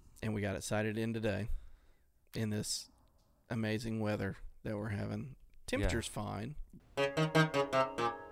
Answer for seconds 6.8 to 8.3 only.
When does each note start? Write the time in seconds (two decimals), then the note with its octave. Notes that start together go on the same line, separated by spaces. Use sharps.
6.97 C#3
7.17 D#3
7.35 D#3
7.54 C#3
7.73 C3
7.98 A#2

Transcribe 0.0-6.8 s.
and we got it sighted in today, in this amazing weather that we're having. Temperature's fine.